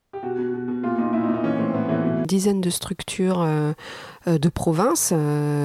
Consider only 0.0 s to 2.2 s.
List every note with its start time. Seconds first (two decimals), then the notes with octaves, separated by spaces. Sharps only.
0.13 G4
0.23 B2 F#4
0.38 B2
0.54 B2
0.68 B2
0.83 A#2 F4
0.98 A#2 D#4
1.13 A#2 E4
1.24 D#4
1.29 A#2
1.34 D#4
1.44 E3 C#4
1.58 A2 C4
1.74 A2 B3
1.89 E3 A3
2.04 B2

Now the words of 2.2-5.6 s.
dizaine de structures de province.